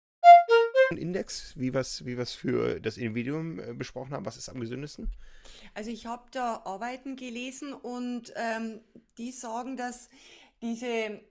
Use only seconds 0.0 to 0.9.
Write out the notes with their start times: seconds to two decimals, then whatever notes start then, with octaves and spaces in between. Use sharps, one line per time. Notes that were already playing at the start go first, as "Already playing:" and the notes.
0.23 F5
0.49 A#4
0.74 C5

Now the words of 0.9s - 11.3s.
einen Index, wie wir wie für das Individuum äh, besprochen haben? Was ist am gesündesten? Also ich habe da Arbeiten gelesen und ähm, die sagen, dass diese,